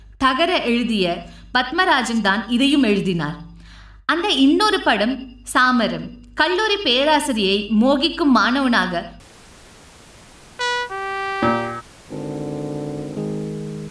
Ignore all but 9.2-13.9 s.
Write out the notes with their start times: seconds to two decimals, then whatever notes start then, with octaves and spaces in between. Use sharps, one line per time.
10.59 B4
10.91 G4
11.42 A#2
12.10 G#1 D3
13.17 D#3 G#3 G#4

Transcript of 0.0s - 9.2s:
தகர எழுதிய பத்மராஜன் தான் இதையும் எழுதினார். அந்த இன்னொரு படம் சாமரம். கல்லூரி பேராசிரியை மோகிக்கும் மாணவனாக